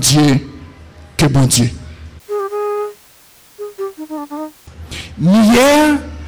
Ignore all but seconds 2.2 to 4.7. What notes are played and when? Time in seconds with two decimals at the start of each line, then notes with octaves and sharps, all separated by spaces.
2.29 G#4
2.40 G4
2.50 G#4
3.59 G#4
3.78 G4
3.97 D#4
4.09 D#4
4.18 D4
4.30 D4
4.37 D#4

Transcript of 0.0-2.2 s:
Dieu que bon Dieu.